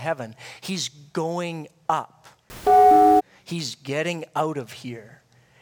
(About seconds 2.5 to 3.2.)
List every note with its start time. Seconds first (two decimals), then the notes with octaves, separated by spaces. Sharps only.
2.67 G#4 F#5
2.91 D#4